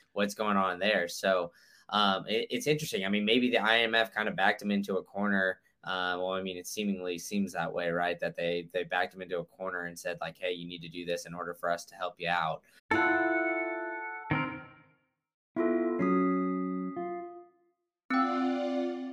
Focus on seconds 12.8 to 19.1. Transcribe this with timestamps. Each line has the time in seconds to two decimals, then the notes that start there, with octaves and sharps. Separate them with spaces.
12.91 E4 F4 A4 F#5
14.31 D#3 C4 A#4
15.56 B3 E4 F4 A4
15.99 F#3 C#4 D#6 B6 C7
16.96 F4
18.10 C4 F4 D5 F#5 G5 E6